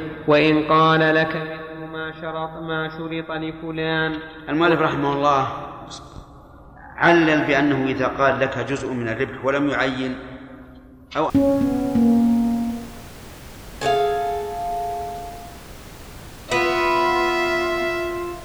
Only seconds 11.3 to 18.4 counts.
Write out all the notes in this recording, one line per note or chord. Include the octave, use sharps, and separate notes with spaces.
C#4
B3
A#3
G#4 A4 D5 F5
B3 F4 E5